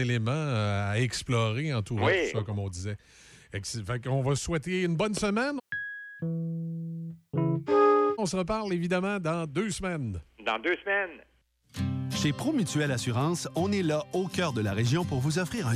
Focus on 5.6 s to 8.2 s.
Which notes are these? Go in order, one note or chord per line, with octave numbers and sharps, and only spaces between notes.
G#6
E3
C#3 E3 E4
D4 G#4 C5